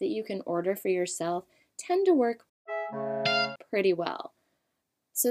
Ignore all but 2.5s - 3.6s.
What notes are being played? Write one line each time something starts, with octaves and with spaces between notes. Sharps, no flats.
G#4 E5
C#3 A3
F5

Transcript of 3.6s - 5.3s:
pretty well. So